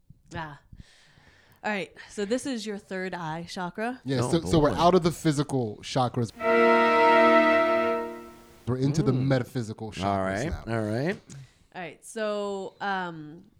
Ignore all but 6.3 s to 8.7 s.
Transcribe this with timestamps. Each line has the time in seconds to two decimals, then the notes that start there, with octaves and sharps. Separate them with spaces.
6.42 A#3 D#4 F4 A#4 E5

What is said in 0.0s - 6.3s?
Ah. All right. So this is your third eye chakra. Yeah. Oh, so, so we're out of the physical chakras.